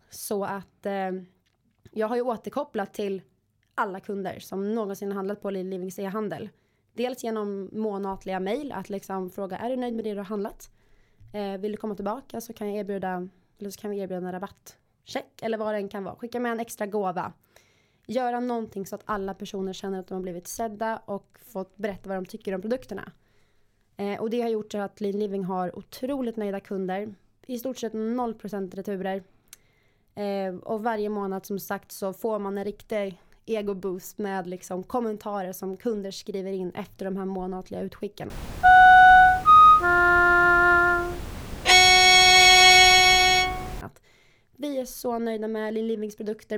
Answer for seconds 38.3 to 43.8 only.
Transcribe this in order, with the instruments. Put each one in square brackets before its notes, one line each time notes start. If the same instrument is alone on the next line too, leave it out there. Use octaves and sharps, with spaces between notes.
[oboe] F#5
D#6
F4
[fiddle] F#4 C#6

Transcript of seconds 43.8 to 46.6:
Att vi är så nöjda med Lean Livings produkter.